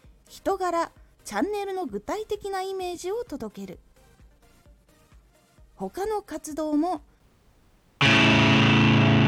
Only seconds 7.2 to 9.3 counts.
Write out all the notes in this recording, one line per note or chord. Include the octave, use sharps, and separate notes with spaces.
A2 C#3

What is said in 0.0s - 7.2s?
人柄チャンネルの具体的なイメージを届ける。他の活動も